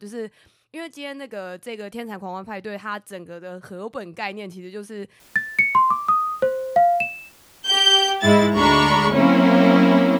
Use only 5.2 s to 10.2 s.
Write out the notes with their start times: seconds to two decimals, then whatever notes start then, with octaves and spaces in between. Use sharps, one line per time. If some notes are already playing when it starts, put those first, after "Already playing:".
5.36 A6
5.59 C#7
5.75 C6
5.90 D6
6.08 D#6
6.42 C5
6.76 F5
7.00 E7
7.67 G4 G6
8.22 G#2 G#3 E4 A6
8.56 D2 G#3 D4 A#5 B5 C#6
9.12 F#3 A#3 C4 C#4 E4